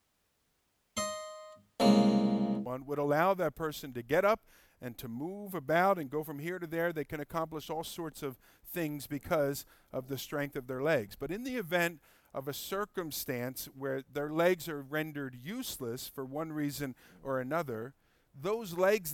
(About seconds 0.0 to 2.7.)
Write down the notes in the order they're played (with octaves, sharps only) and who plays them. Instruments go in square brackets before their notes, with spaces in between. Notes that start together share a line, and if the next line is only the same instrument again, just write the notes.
[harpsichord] D#5 C6
C2 C#3 G#3 A#3